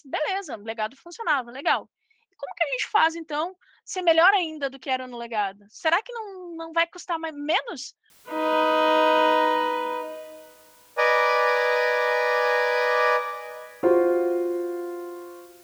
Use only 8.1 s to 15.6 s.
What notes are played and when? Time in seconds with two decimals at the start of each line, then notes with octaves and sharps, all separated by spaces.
8.31 D#4 B4
10.98 B4 D5 D#5 G#5 A#5
13.83 F4 F#4 C5 F5